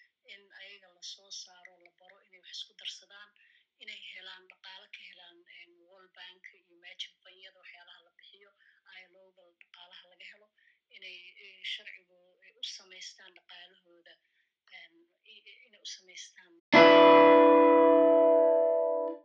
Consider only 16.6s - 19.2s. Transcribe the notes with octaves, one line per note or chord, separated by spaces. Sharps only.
D4 E4 B4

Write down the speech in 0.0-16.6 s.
in ayaga la soo saaro la baro inay wax isku darsadaan inay helaan dhaqaalo ka helaan world bank iyo majin fanyada waxyaalaha la bixiyo ilooga dhaqaalaha laga helo inay sharcigu u samaystaan dhaqaalahooda inay u samaystaan